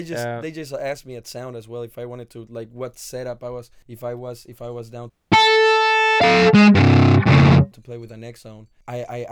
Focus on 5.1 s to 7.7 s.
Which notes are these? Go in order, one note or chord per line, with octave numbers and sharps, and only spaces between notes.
A4
A4 F5
G#3
G2 C3
F2 C#3